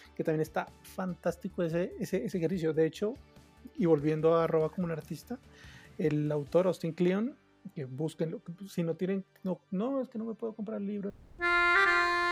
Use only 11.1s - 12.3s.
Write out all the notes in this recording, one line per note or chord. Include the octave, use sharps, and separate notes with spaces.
F4
G4
F4